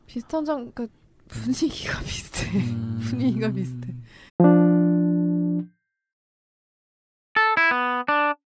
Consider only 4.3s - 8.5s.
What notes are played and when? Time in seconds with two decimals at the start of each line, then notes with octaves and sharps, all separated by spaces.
4.40 F3 D4
7.36 A4
7.57 E4
7.71 B3
8.08 D4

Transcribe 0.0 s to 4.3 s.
비슷한 장, 그 분위기가 비슷해. 음. 분위기가 비슷해.